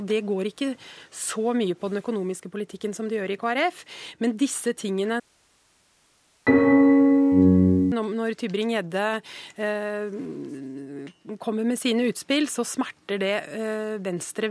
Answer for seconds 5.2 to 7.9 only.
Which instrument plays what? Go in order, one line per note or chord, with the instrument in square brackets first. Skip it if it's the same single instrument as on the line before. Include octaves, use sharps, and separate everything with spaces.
[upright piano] C#4 A#4 B6
[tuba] F#2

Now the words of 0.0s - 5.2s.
og Det går ikke så mye på den økonomiske politikken som det gjør i KrF. Men disse tingene,